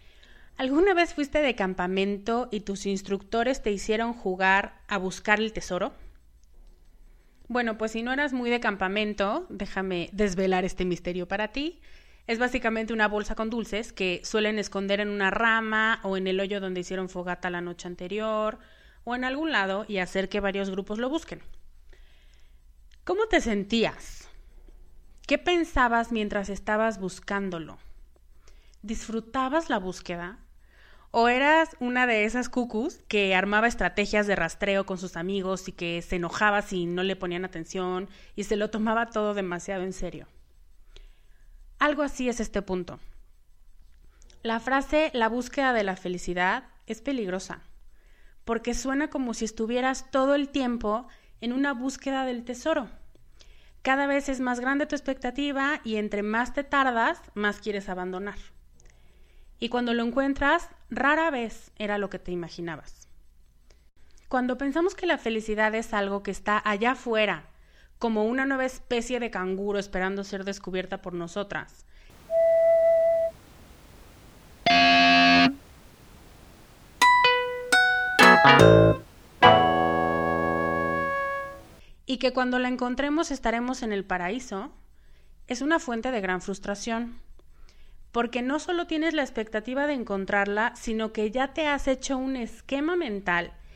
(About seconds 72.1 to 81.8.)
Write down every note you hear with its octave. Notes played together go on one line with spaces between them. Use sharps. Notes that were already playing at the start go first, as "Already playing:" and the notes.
E5
C4 F5
B5
B4
F#5
F#3 B3 A4 E5 G#5
C#3 B3 A#4
A1 C5
E2 A2 E3 E4 C#5 F#5 F#7